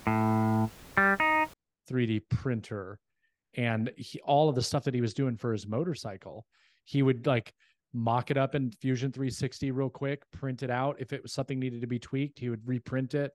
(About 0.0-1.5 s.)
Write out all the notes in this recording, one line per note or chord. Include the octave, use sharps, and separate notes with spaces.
A2
G3
D#4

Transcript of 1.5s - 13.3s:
3D printer and he, all of the stuff that he was doing for his motorcycle, he would like mock it up in Fusion 360 real quick, print it out. If it was something needed to be tweaked, he would reprint it.